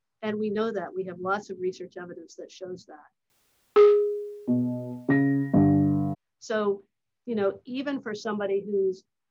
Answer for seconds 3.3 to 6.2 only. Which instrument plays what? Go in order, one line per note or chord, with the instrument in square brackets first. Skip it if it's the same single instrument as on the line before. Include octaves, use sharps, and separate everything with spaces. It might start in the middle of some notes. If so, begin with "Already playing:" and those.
[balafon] G#4
[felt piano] B2
C#3 A#6
G2 D3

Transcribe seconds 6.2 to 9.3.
So you know even for somebody who's